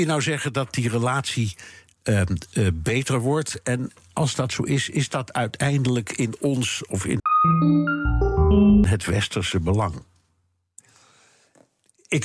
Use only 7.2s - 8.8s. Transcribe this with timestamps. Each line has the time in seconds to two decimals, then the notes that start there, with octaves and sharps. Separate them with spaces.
7.26 D#6
7.44 E3
7.62 D4
7.87 F6
8.05 A#1
8.21 G4
8.37 D#2
8.51 G#3
8.69 G#1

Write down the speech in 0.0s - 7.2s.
je nou zeggen dat die relatie uh, uh, beter wordt? En als dat zo is, is dat uiteindelijk in ons of in